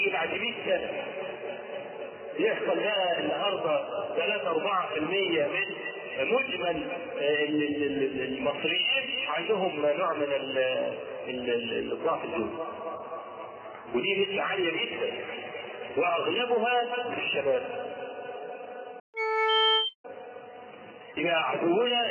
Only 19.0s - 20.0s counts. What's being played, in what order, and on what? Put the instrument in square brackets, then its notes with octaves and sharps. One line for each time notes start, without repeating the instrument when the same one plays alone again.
[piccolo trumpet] A4 [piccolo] C#7
[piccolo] G7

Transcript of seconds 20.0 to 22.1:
يبقى عدونا